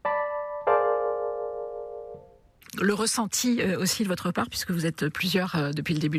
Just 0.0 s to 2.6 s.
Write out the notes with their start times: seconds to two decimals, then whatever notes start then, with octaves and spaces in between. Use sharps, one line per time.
0.05 D5 A5 B5
0.67 G#4 A#4 C5 D5 F5 A5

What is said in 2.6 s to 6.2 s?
le ressenti euh, aussi de votre part, puisque vous êtes plusieurs euh, depuis le début